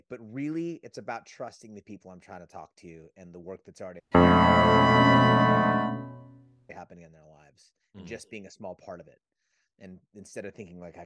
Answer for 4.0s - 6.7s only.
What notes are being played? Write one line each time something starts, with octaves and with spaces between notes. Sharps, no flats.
F2 B2 D3 G#3 A3 C#4 B5